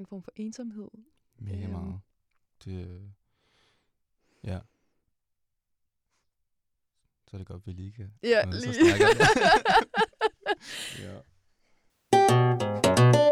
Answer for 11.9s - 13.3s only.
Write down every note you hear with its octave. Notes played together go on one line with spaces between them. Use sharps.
G4
B2
G#2
F#2
B2
D4